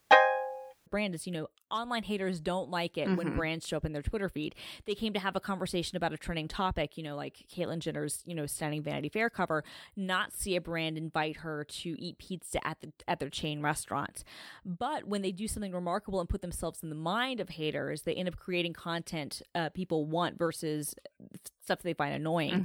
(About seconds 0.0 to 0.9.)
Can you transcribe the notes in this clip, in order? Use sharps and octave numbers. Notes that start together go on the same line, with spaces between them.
C5 D#5 G5 G#5